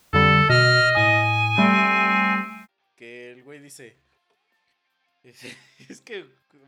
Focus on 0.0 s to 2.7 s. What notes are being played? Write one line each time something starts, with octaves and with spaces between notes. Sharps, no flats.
F2 D3 G3 A4
B2 D#5 F6
A2 G#5 D#6
G3 A3 C4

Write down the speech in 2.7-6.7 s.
Que el güey dice. Es, que